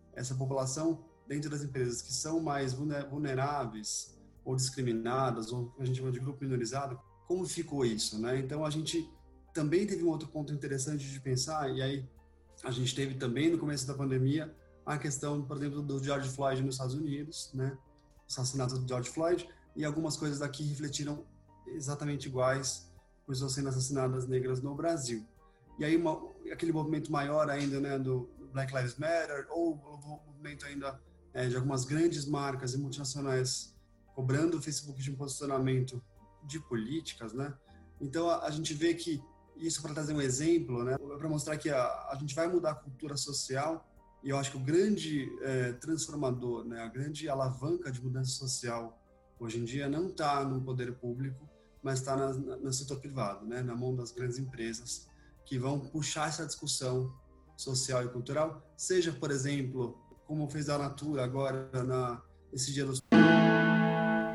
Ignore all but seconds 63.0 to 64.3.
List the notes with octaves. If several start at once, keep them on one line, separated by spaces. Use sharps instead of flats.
E3 A3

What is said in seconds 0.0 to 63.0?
essa população dentro das empresas que são mais vulneráveis ou discriminadas ou a gente chama de grupo minorizado, como ficou isso, né? Então a gente também teve um outro ponto interessante de pensar e aí a gente teve também no começo da pandemia a questão, por exemplo, do George Floyd nos Estados Unidos, né? O assassinato do George Floyd, e algumas coisas daqui refletiram exatamente iguais pessoas sendo assassinadas negras no Brasil. E aí uma, aquele movimento maior ainda, né, do Black Lives Matter, ou o movimento ainda é, de algumas grandes marcas e multinacionais cobrando o Facebook de um posicionamento de políticas, né? Então a, a gente vê que isso para trazer um exemplo, né, para mostrar que a, a gente vai mudar a cultura social e eu acho que o grande é, transformador, né, a grande alavanca de mudança social hoje em dia não está no poder público, mas está no setor privado, né, na mão das grandes empresas que vão puxar essa discussão social e cultural, seja, por exemplo, como fez a Natura agora na esse Dia dos